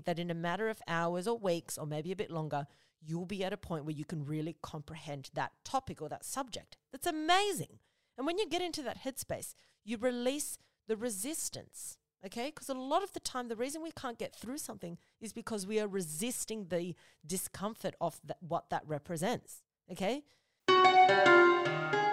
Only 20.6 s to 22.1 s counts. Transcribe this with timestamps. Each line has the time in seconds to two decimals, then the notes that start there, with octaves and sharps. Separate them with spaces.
20.68 F#4
20.84 F#5
21.09 G3
21.26 F4
21.65 D#3
21.93 G#4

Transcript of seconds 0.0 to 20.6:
that in a matter of hours or weeks or maybe a bit longer, you'll be at a point where you can really comprehend that topic or that subject. That's amazing. And when you get into that headspace, you release the resistance, okay? Because a lot of the time, the reason we can't get through something is because we are resisting the discomfort of what that represents, okay?